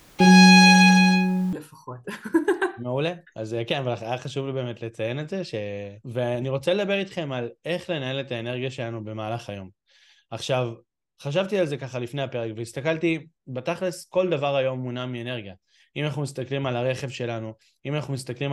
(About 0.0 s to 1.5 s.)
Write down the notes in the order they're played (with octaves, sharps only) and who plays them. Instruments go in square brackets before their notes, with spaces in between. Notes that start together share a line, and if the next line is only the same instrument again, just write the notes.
[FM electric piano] F#3 [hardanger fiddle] G#5